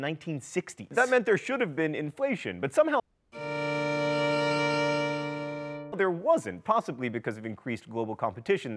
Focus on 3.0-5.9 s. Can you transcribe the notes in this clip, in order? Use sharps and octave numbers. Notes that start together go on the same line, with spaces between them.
D3 A#4 D5